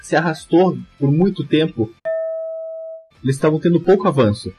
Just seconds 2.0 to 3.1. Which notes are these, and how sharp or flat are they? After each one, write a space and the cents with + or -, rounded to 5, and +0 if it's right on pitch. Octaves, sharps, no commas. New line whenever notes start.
E5 -30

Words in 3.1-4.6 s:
Eles estavam tendo pouco avanço.